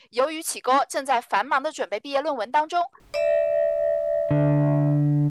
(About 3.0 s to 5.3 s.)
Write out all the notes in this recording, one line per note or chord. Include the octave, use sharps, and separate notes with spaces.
D5 E5
D3